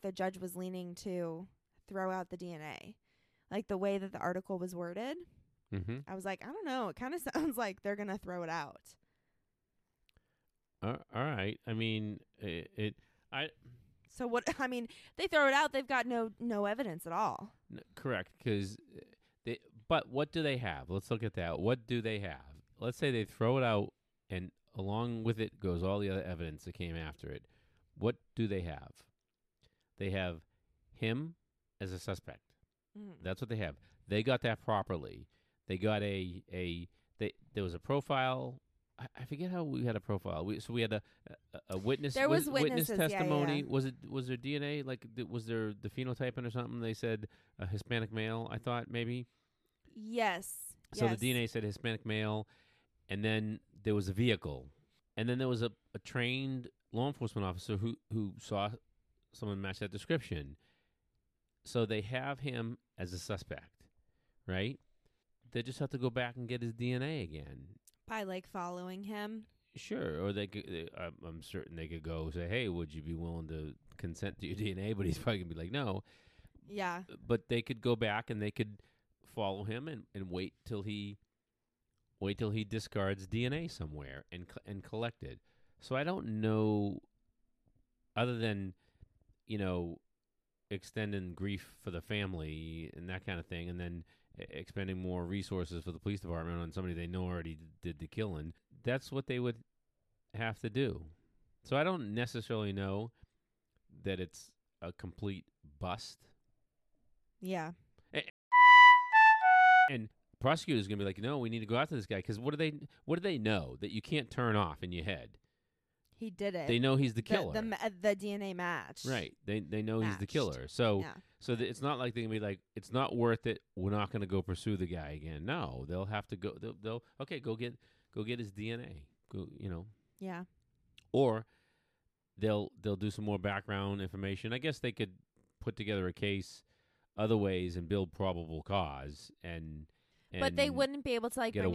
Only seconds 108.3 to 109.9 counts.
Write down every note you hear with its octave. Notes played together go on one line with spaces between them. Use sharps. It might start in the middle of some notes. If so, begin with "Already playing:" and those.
B5
A5
F#5